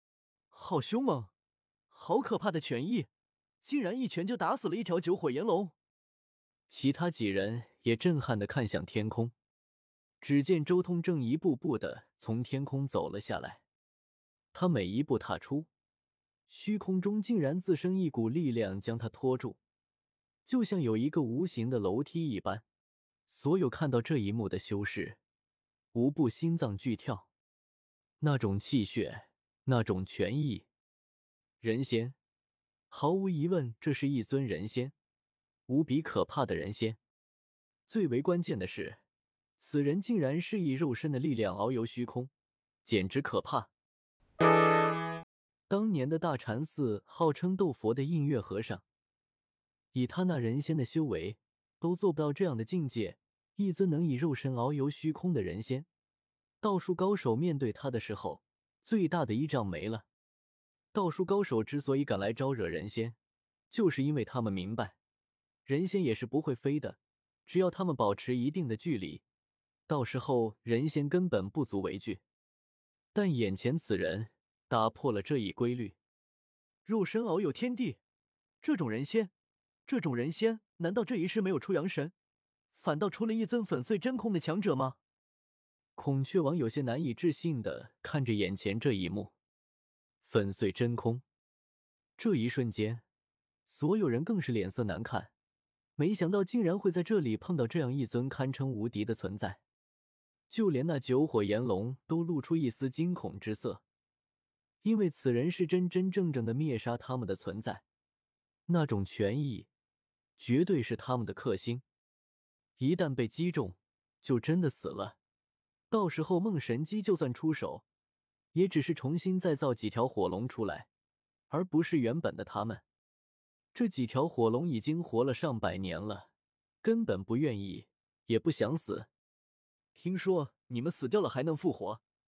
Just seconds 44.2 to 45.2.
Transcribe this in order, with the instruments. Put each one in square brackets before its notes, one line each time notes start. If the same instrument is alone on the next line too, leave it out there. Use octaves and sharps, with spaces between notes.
[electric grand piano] E3 G#4 D6 [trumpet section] D4 A4 D#5